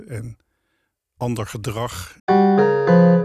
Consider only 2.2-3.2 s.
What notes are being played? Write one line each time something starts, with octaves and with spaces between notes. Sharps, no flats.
G3 F#4
C#3 A#4
F3 B4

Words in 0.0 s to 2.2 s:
En ander gedrag.